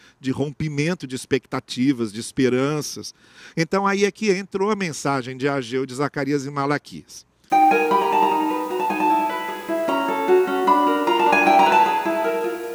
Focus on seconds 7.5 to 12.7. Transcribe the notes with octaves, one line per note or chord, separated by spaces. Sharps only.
D#4 G5
A#4 G#5
G4 B5
A#5
D#4 A5
A#5
D#4
B4
F#4 A#5
A5
D#4 G#5
A5
E4
B4
G#4
E4
C#4 A#5
A4
F#4
C#4
D4 B5
A#4
F4 A#5
A5
D4
G#5
E4 G5
A#5
B4
A5
G#4 A5
E4
A#4
F4